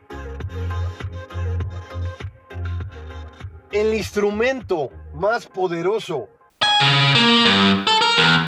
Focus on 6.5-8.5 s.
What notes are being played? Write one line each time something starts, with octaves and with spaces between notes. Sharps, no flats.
G#5
C#3
A#3
G2
A4
A#4
E2